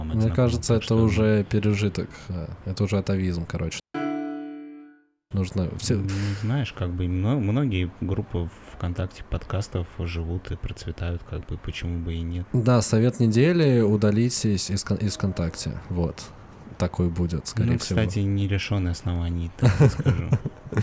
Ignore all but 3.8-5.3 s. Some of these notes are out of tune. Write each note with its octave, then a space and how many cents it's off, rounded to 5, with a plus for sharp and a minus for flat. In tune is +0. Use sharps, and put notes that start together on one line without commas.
D3 +0 E4 +10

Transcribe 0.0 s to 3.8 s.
Мне кажется, это что... уже пережиток. Э, это уже атовизм, короче.